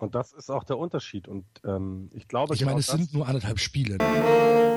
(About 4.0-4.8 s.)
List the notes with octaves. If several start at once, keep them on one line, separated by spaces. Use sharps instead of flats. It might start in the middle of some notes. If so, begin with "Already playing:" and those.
Already playing: D#2 D3 F3 A3
A#3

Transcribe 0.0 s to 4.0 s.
Und das ist auch der Unterschied. Und ähm, ich glaube, ich genau meine, es sind nur anderthalb Spiele.